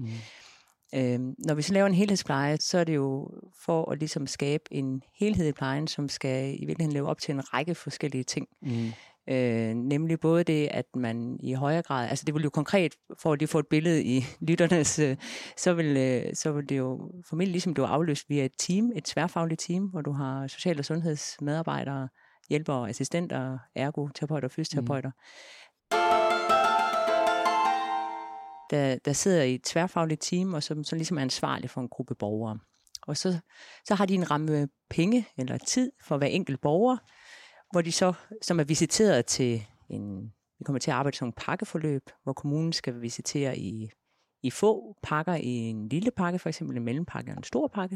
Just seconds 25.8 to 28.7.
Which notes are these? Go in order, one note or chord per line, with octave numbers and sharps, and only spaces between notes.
F4 A4 D5 F5
E5
F5
E5 G5
F5 A5
F5
E5
E4 A4 C5 F5
F5 A5
A5 C6
G5 A#5